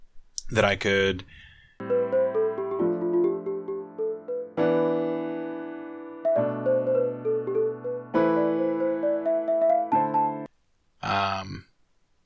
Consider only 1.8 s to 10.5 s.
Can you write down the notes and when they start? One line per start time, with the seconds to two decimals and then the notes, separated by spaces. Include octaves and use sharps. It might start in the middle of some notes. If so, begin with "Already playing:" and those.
Already playing: A2 G3 C4
1.90 B4
2.13 C5
2.35 A4
2.58 G4
2.71 G4
2.79 F3 A3 D4 F4
3.01 F4
3.13 F4
3.24 G4
3.46 G4
3.68 G4
3.99 A4
4.28 B4
4.57 E3 B3 D4 B4
6.25 E5
6.36 B2 A3 D4 D5
6.66 C5
6.87 C5
6.95 B4
7.25 A4
7.47 G4
7.55 A4
7.84 B4
8.14 E3 A3 E4 B4 C5
8.36 D5
8.59 C5
8.80 C5
9.03 D5
9.26 E5
9.48 E5
9.62 E5
9.70 F5
9.92 D3 A3 E4 A4 C5 A5
10.14 A5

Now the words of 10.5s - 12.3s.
um,